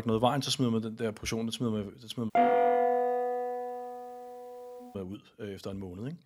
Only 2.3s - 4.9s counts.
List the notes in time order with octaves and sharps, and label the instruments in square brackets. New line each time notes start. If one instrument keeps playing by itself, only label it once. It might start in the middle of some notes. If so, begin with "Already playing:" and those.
[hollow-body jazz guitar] B3 F5